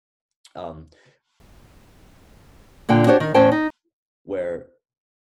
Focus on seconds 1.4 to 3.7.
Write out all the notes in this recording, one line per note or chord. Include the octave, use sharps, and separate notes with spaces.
A#2 D3 D4 G5
D4 F#4 G4 C5 C#5
D#3
E2 A2 C#4 C5 G5 A5
D#4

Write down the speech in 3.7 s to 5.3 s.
where